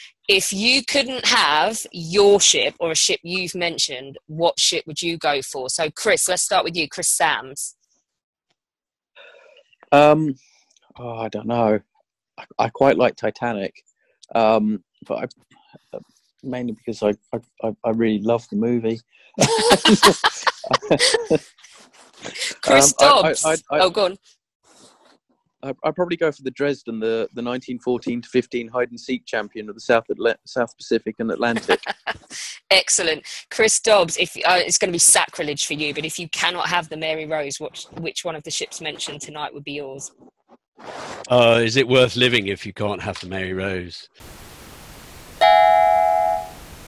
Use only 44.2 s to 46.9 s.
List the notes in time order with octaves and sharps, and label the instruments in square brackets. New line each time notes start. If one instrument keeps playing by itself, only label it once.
[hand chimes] E5 F#5 G#5